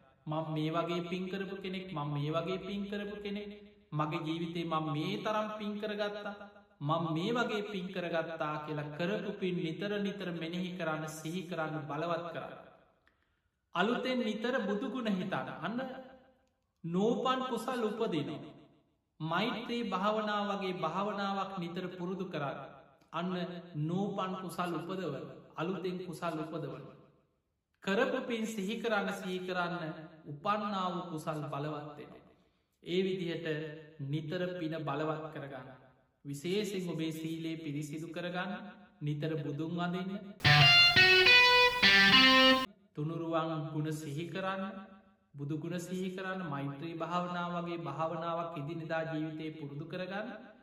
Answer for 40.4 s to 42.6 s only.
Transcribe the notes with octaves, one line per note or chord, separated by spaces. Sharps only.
D3
F5
F#4
B4
G3
C4